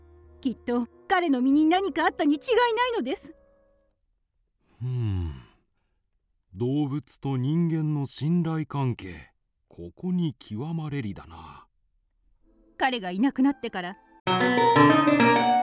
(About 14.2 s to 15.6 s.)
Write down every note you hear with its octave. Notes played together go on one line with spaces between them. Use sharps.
F#3
B3
A#4
D3
D#4
D4
A#3
F#5